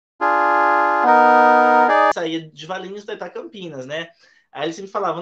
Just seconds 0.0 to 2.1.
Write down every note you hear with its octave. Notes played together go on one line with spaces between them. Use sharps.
D4 F4 G#4
B3 D#4 A#4
D#4 G#4 D5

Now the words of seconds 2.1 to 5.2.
saía de Valinhos para Campinas, né? Aí eles sempre falavam,